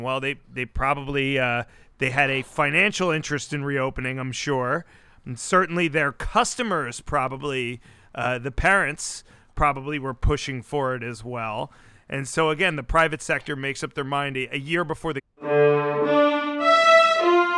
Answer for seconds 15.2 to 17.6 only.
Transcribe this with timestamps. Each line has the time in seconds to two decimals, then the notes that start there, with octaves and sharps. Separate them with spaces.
15.43 D3
16.03 D4
16.62 E5
17.23 F4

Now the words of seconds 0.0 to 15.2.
Well, they they probably uh, they had a financial interest in reopening, I'm sure, and certainly their customers probably uh, the parents probably were pushing for it as well. And so again, the private sector makes up their mind a, a year before the